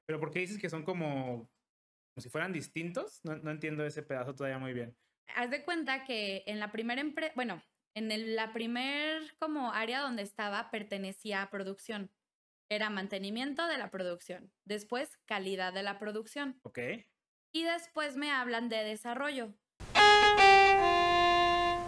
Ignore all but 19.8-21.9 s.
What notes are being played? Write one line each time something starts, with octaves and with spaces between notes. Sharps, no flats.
G#4
G4
F4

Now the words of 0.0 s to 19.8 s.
Pero ¿por qué dices que son como, como si fueran distintos? No, no entiendo ese pedazo todavía muy bien. Haz de cuenta que en la primera empresa, bueno, en el, la primer como área donde estaba pertenecía a producción. Era mantenimiento de la producción. Después, calidad de la producción. Ok. Y después me hablan de desarrollo